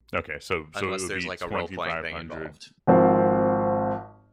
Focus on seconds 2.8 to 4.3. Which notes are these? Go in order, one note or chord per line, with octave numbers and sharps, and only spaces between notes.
G#1 G#2 F3 C4